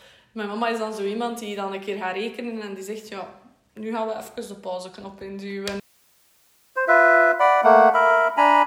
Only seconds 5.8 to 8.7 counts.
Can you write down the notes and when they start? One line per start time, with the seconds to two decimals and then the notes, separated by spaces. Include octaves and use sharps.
6.76 C5
6.88 F4 B4 E5
7.40 D5 F#5 B5
7.64 A3 A#3 F#5
7.94 A#4 E5 B5
8.37 D4 G#5 A#5 B5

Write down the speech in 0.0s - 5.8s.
mijn mama is dan zo iemand die dan een keer gaat rekenen. En die zegt... Ja, nu gaan we even de pauzeknop induwen.